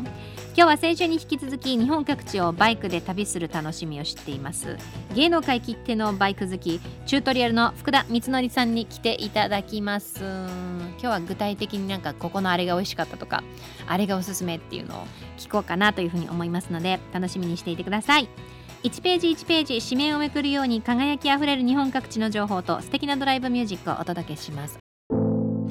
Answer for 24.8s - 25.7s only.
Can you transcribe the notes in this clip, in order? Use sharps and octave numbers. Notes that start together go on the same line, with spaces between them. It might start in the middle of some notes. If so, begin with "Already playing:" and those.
A2 E3 C4 A4